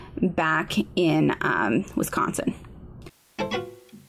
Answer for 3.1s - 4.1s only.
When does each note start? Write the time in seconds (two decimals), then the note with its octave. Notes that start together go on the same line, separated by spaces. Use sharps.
3.39 E4 A4 C5
3.51 F4 F#4 B4 B5 C#6